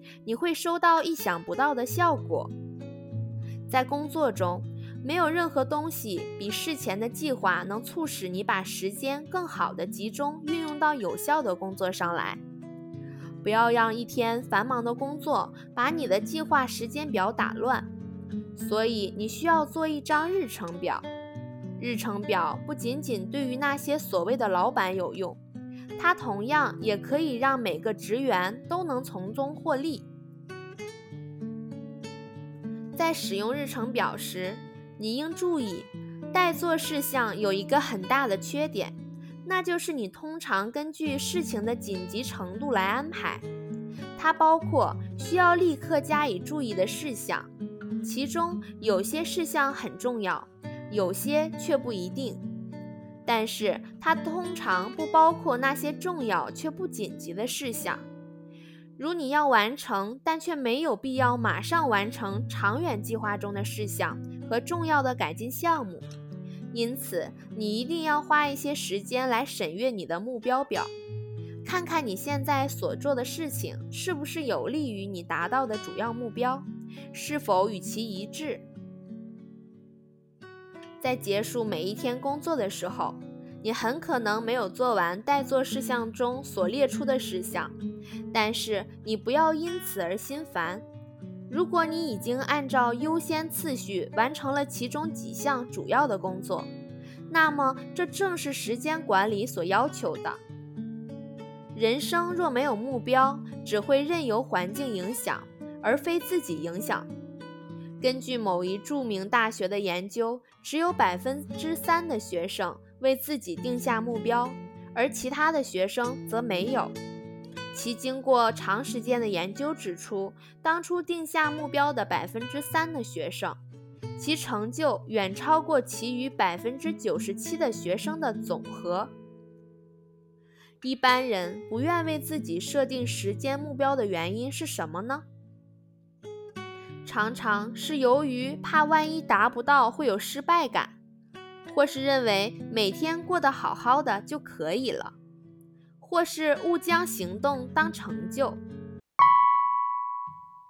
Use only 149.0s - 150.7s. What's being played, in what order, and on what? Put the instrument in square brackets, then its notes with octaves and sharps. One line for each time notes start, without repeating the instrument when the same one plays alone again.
[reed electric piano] B5 C#6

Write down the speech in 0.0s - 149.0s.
你会收到意想不到的效果。在工作中。没有任何东西比事前的计划能促使你把时间更好的集中运用到有效的工作上来。不要让一天繁忙的工作把你的计划时间表打乱。所以你需要做一张日程表。日程表不仅仅对于那些所谓的老板有用，它同样也可以让每个职员都能从中获利。在使用日程表时，你应注意，待做事项有一个很大的缺点，那就是你通常根据事情的紧急程度来安排。它包括需要立刻加以注意的事项，其中有些事项很重要，有些却不一定。但是它通常不包括那些重要却不紧急的事项。如你要完成，但却没有必要马上完成长远计划中的事项和重要的改进项目，因此你一定要花一些时间来审阅你的目标表，看看你现在所做的事情是不是有利于你达到的主要目标，是否与其一致。在结束每一天工作的时候。你很可能没有做完待做事项中所列出的事项，但是你不要因此而心烦。如果你已经按照优先次序完成了其中几项主要的工作，那么这正是时间管理所要求的。人生若没有目标，只会任由环境影响，而非自己影响。根据某一著名大学的研究，只有百分之三的学生。为自己定下目标，而其他的学生则没有。其经过长时间的研究指出，当初定下目标的百分之三的学生，其成就远超过其余百分之九十七的学生的总和。一般人不愿为自己设定时间目标的原因是什么呢？常常是由于怕万一达不到会有失败感。或是认为每天过得好好的就可以了，或是误将行动当成就，